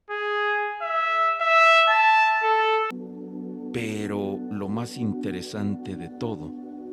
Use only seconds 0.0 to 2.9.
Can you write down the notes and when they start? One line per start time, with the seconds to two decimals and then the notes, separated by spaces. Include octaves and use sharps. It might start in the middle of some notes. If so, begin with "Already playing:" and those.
0.10 G#4
0.82 E5
1.41 E5
1.88 A5
2.43 A4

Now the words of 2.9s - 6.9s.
pero lo más interesante de todo